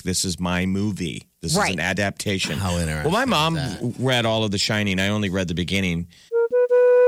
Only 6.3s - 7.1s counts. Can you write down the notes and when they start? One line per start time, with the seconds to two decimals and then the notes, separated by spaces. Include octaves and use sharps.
6.32 A#4
6.52 B4
6.70 B4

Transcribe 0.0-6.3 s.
This is my movie. This is an adaptation. How interesting. Well, my mom read all of The Shining. I only read the beginning